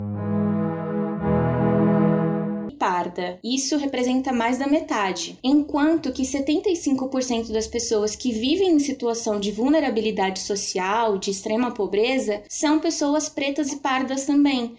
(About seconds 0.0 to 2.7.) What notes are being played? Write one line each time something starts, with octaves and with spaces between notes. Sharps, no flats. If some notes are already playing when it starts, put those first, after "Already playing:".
Already playing: G#2
E3 G#3
E2 B2 E3 G#3